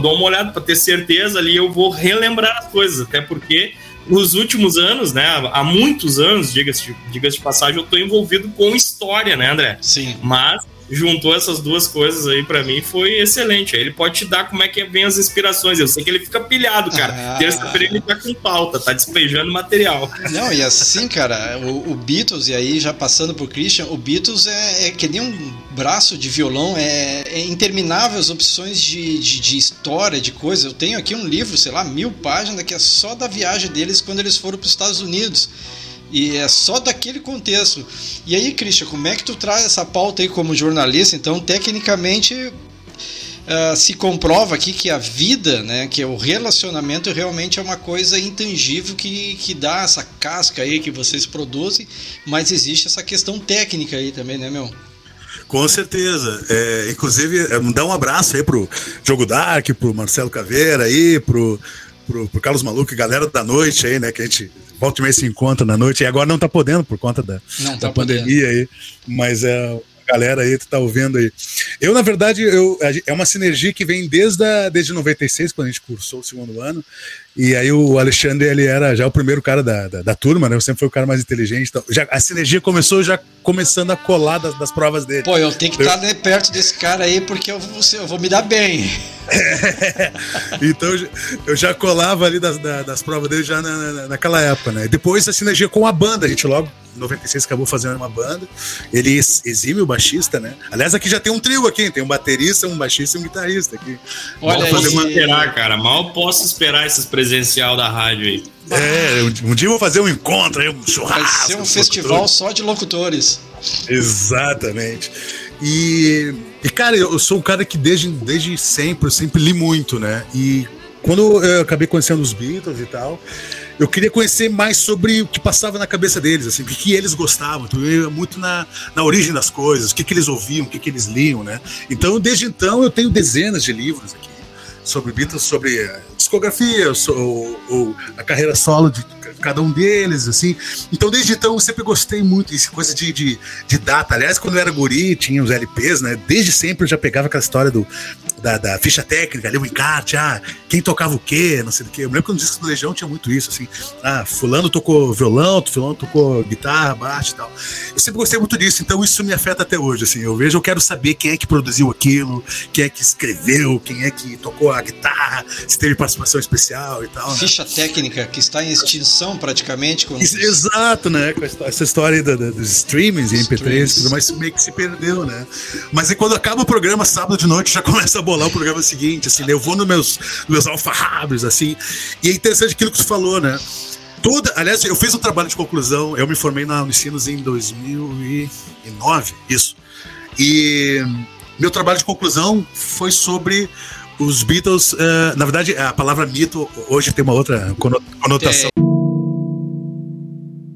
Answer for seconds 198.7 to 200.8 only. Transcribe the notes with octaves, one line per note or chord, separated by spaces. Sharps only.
D3 D#3 F3 A#3 E4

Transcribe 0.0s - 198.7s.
dou uma olhada para ter certeza ali, eu vou relembrar as coisas, até porque nos últimos anos, né, há muitos anos, diga-se diga de passagem, eu estou envolvido com história, né, André? Sim. Mas juntou essas duas coisas aí para mim foi excelente. Ele pode te dar como é que vem as inspirações. Eu sei que ele fica pilhado, cara. Ah. Terça-feira ele tá com pauta, tá despejando material. Não, e assim, cara, o, o Beatles, e aí já passando pro Christian, o Beatles é, é que nem um braço de violão, é, é intermináveis opções de, de, de história, de coisas. Eu tenho aqui um livro, sei lá, mil páginas, que é só da viagem deles quando eles foram para os Estados Unidos. E é só daquele contexto. E aí, Christian, como é que tu traz essa pauta aí como jornalista? Então, tecnicamente, uh, se comprova aqui que a vida, né, que o relacionamento realmente é uma coisa intangível que, que dá essa casca aí que vocês produzem, mas existe essa questão técnica aí também, né, meu? Com certeza. É, inclusive, é, dá um abraço aí pro Jogo Dark, pro Marcelo Caveira aí, pro, pro, pro Carlos Maluco, galera da noite aí, né? Que a gente volta e meia se encontra na noite. E agora não tá podendo por conta da, da tá pandemia aí. Mas é galera aí que tá ouvindo aí. Eu, na verdade, eu, é uma sinergia que vem desde, a, desde 96, quando a gente cursou o segundo ano. E aí o Alexandre, ele era já o primeiro cara da, da, da turma, né? Eu sempre foi o cara mais inteligente. Então, já, a sinergia começou já começando a colar das, das provas dele. Pô, eu tenho que estar né, perto desse cara aí porque eu vou, eu vou me dar bem. É, então eu já colava ali das, das provas dele já na, na, naquela época, né? Depois a sinergia com a banda, a gente logo 96 acabou fazendo uma banda. Ele exime o baixista, né? Aliás, aqui já tem um trio aqui, tem um baterista, um baixista e um guitarrista aqui. Olha Mal posso esperar, cara. Mal posso esperar esses presencial da rádio aí. É, um, um dia eu vou fazer um encontro aí, um churrasco. Vai ser um festival só de locutores. Exatamente. E, e, cara, eu sou um cara que desde, desde sempre, eu sempre li muito, né? E quando eu acabei conhecendo os Beatles e tal, eu queria conhecer mais sobre o que passava na cabeça deles, assim, o que, que eles gostavam. Muito na, na origem das coisas, o que, que eles ouviam, o que, que eles liam, né? Então, desde então, eu tenho dezenas de livros aqui sobre Beatles, sobre discografia, ou, ou a carreira solo de cada um deles, assim. Então, desde então, eu sempre gostei muito dessa coisa de, de, de, data. Aliás, quando eu era guri, tinha os LPs, né? Desde sempre eu já pegava aquela história do, da, da ficha técnica, ali o encarte, ah, quem tocava o quê, não sei o quê. Eu lembro que no disco do Legião tinha muito isso, assim. Ah, fulano tocou violão, fulano tocou guitarra, baixo e tal. Eu sempre gostei muito disso, então isso me afeta até hoje, assim. Eu vejo, eu quero saber quem é que produziu aquilo, quem é que escreveu, quem é que tocou a guitarra, se teve participação especial e tal. Né? Ficha né? técnica que está em extinção praticamente. Com... Exato, né? Com essa história da, da, dos streamings e MP3 tudo mais, meio que se perdeu, né? Mas aí quando acaba o programa, sábado de noite, já começa a bolar o programa seguinte, assim, né? Eu vou nos meus, meus alfarrábios, assim. E é interessante aquilo que você falou, né? Toda, aliás, eu fiz um trabalho de conclusão, eu me formei na Unicinos em 2009, isso. E meu trabalho de conclusão foi sobre os Beatles, uh, na verdade, a palavra mito hoje tem uma outra conotação.